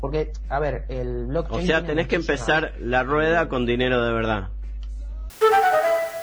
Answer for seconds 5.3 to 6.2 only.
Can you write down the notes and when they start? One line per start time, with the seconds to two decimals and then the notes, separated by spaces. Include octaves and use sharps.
5.41 A4
5.52 G5
5.62 F#5
5.72 D#5
5.82 E5